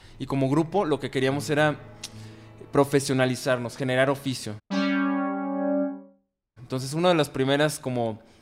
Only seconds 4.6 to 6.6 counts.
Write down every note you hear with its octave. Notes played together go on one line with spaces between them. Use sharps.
G3 C#4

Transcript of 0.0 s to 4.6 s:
Y como grupo lo que queríamos era profesionalizarnos, generar oficio.